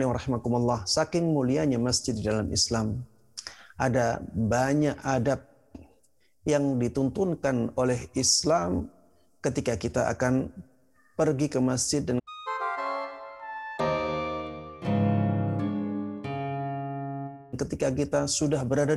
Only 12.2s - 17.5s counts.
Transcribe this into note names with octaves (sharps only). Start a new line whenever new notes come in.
D#6
A4 C5 C6
G4 F5
C#4 E5 A5 C6
A5
D#2 C5 D#5 A#5 D6
G#2 C#3 E3 F3
G#3 D4 C#5
C#3